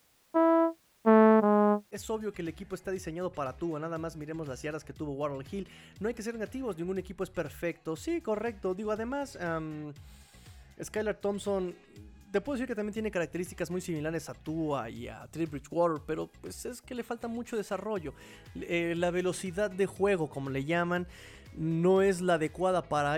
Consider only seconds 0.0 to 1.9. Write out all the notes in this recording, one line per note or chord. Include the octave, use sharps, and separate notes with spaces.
E4
A3
G#3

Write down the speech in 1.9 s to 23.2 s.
Es obvio que el equipo está diseñado para tú. Nada más miremos las yardas que tuvo Warhol Hill. No hay que ser negativos. Ningún equipo es perfecto. Sí, correcto. Digo, además. Skylar Thompson puedo decir que también tiene características muy similares a Tua y a Trey Bridgewater, pero pues es que le falta mucho desarrollo. Eh, la velocidad de juego, como le llaman, no es la adecuada para